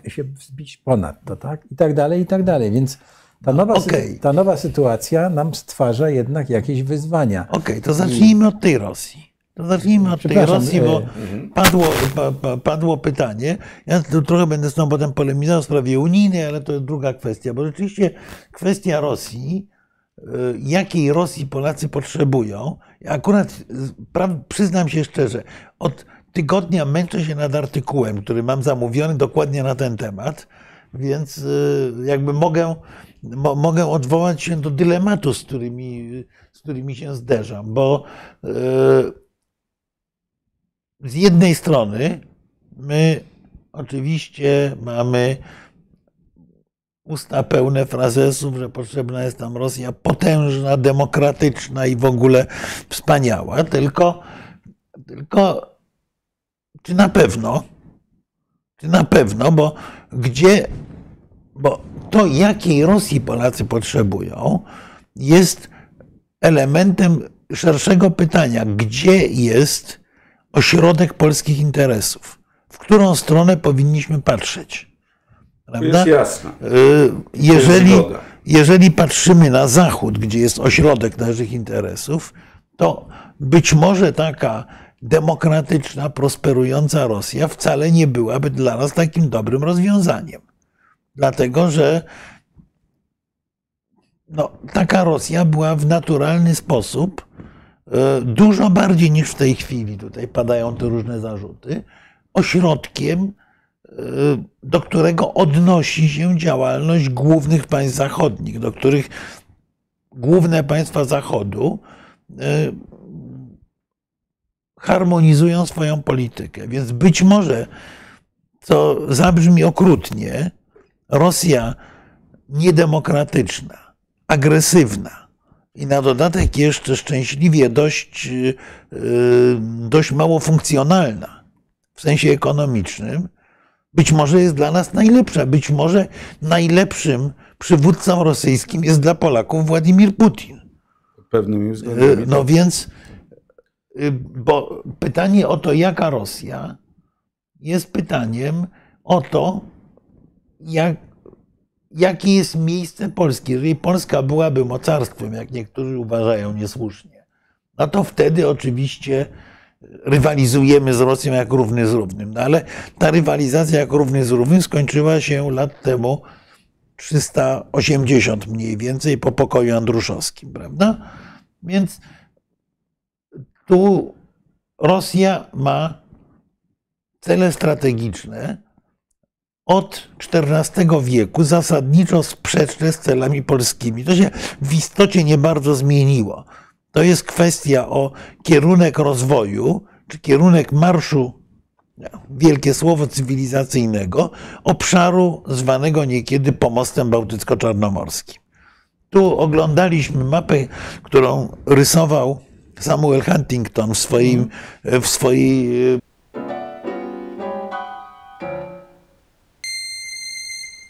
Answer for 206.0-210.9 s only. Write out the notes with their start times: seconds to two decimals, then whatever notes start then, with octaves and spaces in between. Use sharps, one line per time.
206.34 C#3 G#3 B3 F4 A4
206.48 D5 E5 F#5
206.83 G3 B3 C#4 F4 F#4
207.38 G3 G#3 G4 C#5 B5
207.71 F#5 G5 B5 C#6 D#6 F#6
208.40 D2 F3 C#5 D7
209.64 C7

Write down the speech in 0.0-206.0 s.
się wzbić ponad to, tak? I tak dalej, i tak dalej. Więc ta nowa, okay. ta nowa sytuacja nam stwarza jednak jakieś wyzwania. Okej, okay, to zacznijmy od tej Rosji. To zacznijmy od tej Rosji, bo e, padło, padło pytanie. Ja trochę będę z tą potem polemizował w sprawie unijnej, ale to jest druga kwestia, bo rzeczywiście kwestia Rosji, e, jakiej Rosji Polacy potrzebują. Ja akurat przyznam się szczerze, od tygodnia męczę się nad artykułem, który mam zamówiony dokładnie na ten temat, więc e, jakby mogę, mogę odwołać się do dylematu, z którymi, z którymi się zderzam, bo z jednej strony my oczywiście mamy usta pełne frazesów, że potrzebna jest tam Rosja potężna, demokratyczna i w ogóle wspaniała, tylko, tylko czy na pewno, czy na pewno, bo gdzie, bo to jakiej Rosji Polacy potrzebują jest elementem szerszego pytania, gdzie jest ośrodek polskich interesów. W którą stronę powinniśmy patrzeć? Prawda? Jest jasne. Y, jeżeli, jeżeli patrzymy na zachód, gdzie jest ośrodek naszych interesów, to być może taka demokratyczna, prosperująca Rosja wcale nie byłaby dla nas takim dobrym rozwiązaniem. Dlatego, że no, taka Rosja była w naturalny sposób dużo bardziej niż w tej chwili, tutaj padają te różne zarzuty, ośrodkiem, e, do którego odnosi się działalność głównych państw zachodnich, do których główne państwa Zachodu e, harmonizują swoją politykę. Więc być może, co zabrzmi okrutnie, Rosja niedemokratyczna, agresywna i na dodatek jeszcze szczęśliwie dość, yy, dość mało funkcjonalna w sensie ekonomicznym, być może jest dla nas najlepsza. Być może najlepszym przywódcą rosyjskim jest dla Polaków Władimir Putin. Pewnymi względami. No tak. więc Y, bo pytanie o to, jaka Rosja, jest pytaniem o to, jak, jakie jest miejsce Polski. Jeżeli Polska byłaby mocarstwem, jak niektórzy uważają niesłusznie, no to wtedy oczywiście rywalizujemy z Rosją jak równy z równym. No ale ta rywalizacja jak równy z równym skończyła się lat temu 380 mniej więcej po pokoju andruszowskim, prawda? Więc tu Rosja ma cele strategiczne od XIV wieku, zasadniczo sprzeczne z celami polskimi. To się w istocie nie bardzo zmieniło. To jest kwestia o kierunek rozwoju, czy kierunek marszu, wielkie słowo cywilizacyjnego, obszaru zwanego niekiedy pomostem bałtycko-czarnomorskim. Tu oglądaliśmy mapę, którą rysował Samuel Huntington w, swoim, w swojej